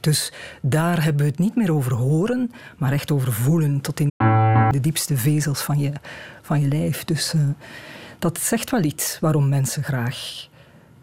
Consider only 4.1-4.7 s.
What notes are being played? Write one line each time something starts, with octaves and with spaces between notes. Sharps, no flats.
A2
A2